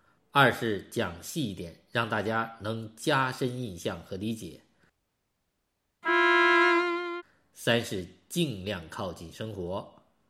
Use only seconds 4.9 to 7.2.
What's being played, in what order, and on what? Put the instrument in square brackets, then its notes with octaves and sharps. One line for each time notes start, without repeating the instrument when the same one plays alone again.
[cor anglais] E4 [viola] F4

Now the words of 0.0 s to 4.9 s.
二是讲细一点，让大家能加深印象和理解；